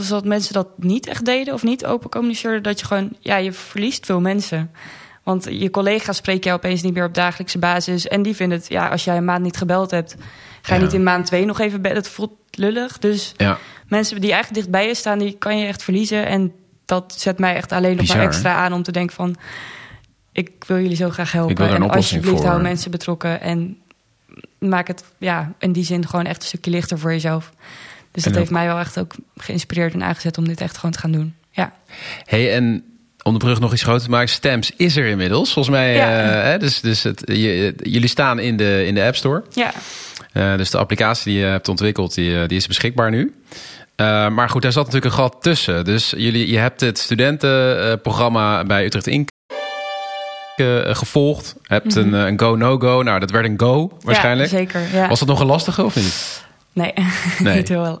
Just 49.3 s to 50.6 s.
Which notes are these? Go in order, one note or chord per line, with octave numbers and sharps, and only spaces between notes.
D5 G5